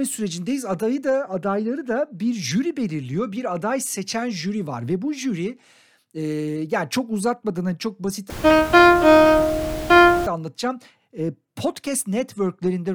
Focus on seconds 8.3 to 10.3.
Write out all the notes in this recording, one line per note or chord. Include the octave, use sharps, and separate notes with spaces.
D#4
F4
D#4
F4